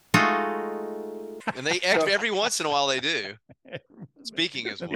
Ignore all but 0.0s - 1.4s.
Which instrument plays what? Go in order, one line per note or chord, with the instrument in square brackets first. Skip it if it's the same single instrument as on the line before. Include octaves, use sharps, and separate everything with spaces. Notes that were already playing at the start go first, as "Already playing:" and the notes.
[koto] G#3 A3 D#4 F4 F#4